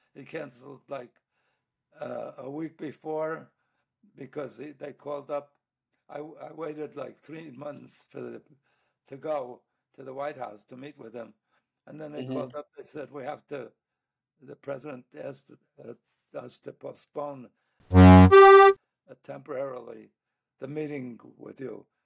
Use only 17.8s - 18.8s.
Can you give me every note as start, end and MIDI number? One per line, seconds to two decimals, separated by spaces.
17.93 18.25 42
18.32 18.68 67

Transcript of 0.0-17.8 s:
He canceled like uh, a week before because they called up. I, I waited like three months for the, to go to the White House to meet with him, and then they mm-hmm. called up. They said we have to. The president asked uh, us to postpone